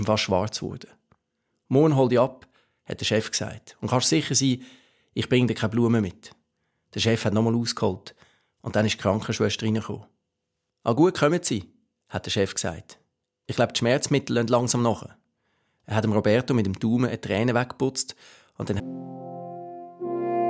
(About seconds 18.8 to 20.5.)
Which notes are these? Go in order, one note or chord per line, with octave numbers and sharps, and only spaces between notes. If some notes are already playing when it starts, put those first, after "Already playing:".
Already playing: C3 F3 C4
F4
C3 G3 A#3 F4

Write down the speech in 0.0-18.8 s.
ihm fast schwarz geworden. Morgen hol dich ab, hat der Chef gesagt. Und kannst sicher sein, ich bringe dir keine Blumen mit. Der Chef hat nochmal ausgeholt. Und dann ist die Krankenschwester reingekommen. Ah gut, kommen Sie, hat der Chef gesagt. Ich glaube, die Schmerzmittel lassen langsam nach. Er hat dem Roberto mit dem Daumen eine Träne weggeputzt und dann